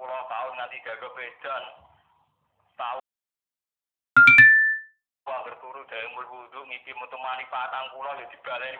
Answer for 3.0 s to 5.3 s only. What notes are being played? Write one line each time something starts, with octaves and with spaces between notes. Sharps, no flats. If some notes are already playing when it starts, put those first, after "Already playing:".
F6
D7
A6